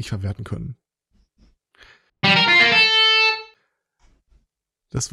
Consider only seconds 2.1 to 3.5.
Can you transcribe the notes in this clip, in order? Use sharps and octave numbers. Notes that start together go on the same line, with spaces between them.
G3
A#4
F4
A#3
A4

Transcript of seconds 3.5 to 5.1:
Das